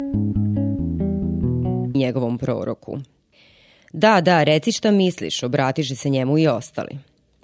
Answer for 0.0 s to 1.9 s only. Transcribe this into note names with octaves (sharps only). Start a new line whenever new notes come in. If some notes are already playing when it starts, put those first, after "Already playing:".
Already playing: C#4
G#2
G#2
C#4
E2
G3
E2
B2
F#3